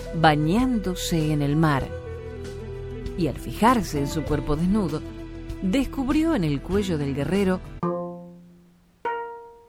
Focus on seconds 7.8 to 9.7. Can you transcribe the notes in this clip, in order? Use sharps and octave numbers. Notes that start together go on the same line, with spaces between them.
F3
A#4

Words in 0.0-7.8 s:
bañándose en el mar y al fijarse en su cuerpo desnudo, descubrió en el cuello del guerrero